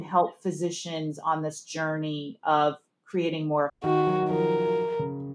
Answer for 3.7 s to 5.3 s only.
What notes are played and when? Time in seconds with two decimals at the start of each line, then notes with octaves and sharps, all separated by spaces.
3.84 D#3 F#4
4.07 F#3
4.22 D#3
4.30 F3 A#4
4.99 C#3